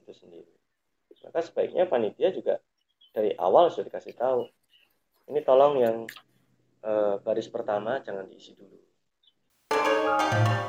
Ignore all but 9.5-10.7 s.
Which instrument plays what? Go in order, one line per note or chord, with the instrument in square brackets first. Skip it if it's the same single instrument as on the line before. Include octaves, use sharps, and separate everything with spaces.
[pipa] G#3 D4 [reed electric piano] A4
[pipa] D#4 C#5
[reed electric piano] G#5 D#6 F6
[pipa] D#4 G4
[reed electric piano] A2 [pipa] F3
[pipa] G3 [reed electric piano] C#6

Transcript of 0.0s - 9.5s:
itu sendiri. Maka sebaiknya panitia juga dari awal sudah dikasih tahu. Ini tolong yang uh, baris pertama jangan diisi dulu.